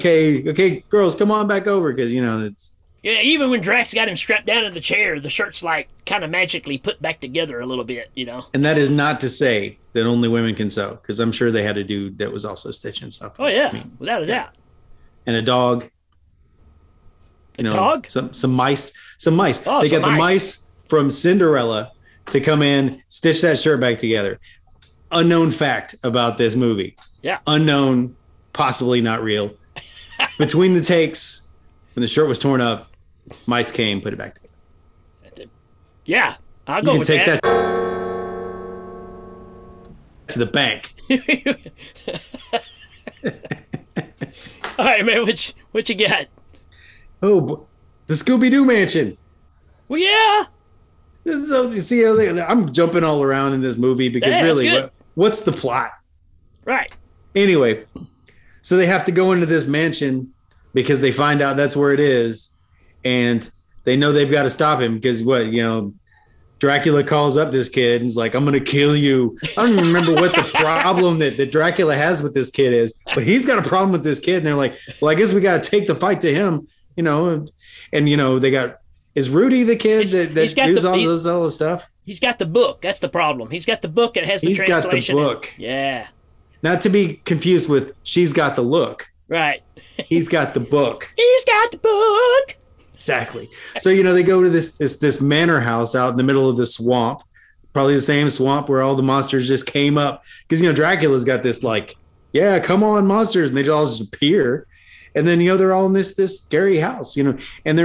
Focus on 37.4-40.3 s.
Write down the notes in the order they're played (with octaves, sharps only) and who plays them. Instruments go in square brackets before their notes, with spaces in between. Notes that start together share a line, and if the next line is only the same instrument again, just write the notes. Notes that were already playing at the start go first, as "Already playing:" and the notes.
[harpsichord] F#2 A#2 A3 C4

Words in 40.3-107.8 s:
that to the bank. All right, man, what you, what you got? Oh, the Scooby Doo Mansion. Well, yeah. So you see, I'm jumping all around in this movie because Yeah, really, what, what's the plot? Right. Anyway, so they have to go into this mansion because they find out that's where it is, and they know they've got to stop him because what you know, Dracula calls up this kid and is like, "I'm going to kill you." I don't even remember what the problem that, that Dracula has with this kid is, but he's got a problem with this kid, and they're like, "Well, I guess we got to take the fight to him," you know, and, and you know they got. Is Rudy the kid that, he's that got does the- all those all the stuff? He's got the book. That's the problem. He's got the book it has the translation. He's got the and- book. yeah. Not to be confused with "She's got the look." Right. He's got the book. He's got the book. Exactly. So you know they go to this this this manor house out in the middle of the swamp, probably the same swamp where all the monsters just came up because you know Dracula's got this like, yeah, come on monsters, and they all just appear, and then you know they're all in this this scary house, you know, and there